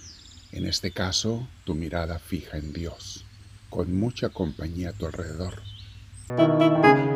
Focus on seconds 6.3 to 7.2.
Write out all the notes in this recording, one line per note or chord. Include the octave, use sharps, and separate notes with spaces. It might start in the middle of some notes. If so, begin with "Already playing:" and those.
Already playing: B2
D#3 E4
E4
D#3
C#3 G#4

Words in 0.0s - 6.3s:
En este caso, tu mirada fija en Dios, con mucha compañía a tu alrededor.